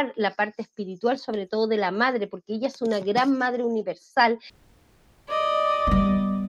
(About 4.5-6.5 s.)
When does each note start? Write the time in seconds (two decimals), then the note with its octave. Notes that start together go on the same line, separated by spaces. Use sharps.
5.28 D5 D#5
5.87 G3 B3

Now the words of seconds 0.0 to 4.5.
la parte espiritual, sobre todo de la madre, porque ella es una gran madre universal,